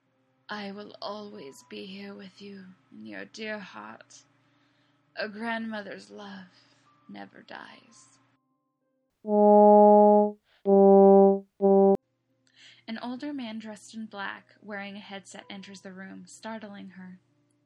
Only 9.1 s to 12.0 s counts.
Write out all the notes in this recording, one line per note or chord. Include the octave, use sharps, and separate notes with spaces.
G#3
G3
G3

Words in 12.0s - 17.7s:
An older man dressed in black, wearing a headset, enters the room, startling her.